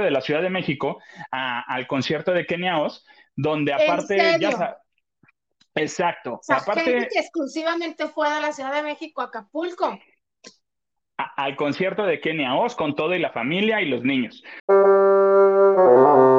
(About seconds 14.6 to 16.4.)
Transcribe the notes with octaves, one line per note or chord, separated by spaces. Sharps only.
G3
G3
F#3
B2
C3
D3
C3